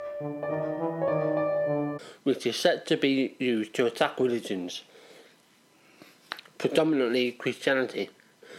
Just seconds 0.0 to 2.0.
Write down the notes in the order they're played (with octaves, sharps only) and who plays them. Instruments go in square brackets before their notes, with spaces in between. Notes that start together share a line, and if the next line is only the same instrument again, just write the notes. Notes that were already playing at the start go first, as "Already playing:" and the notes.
Already playing: [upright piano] D5
[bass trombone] D3
[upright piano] D5
[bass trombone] D#3 [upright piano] D#5
[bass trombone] E3
[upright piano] C#5
[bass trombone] D#3 [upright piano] D5
[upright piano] D5
[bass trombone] D3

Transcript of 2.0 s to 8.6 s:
which is set to be used to attack religions, predominantly Christianity.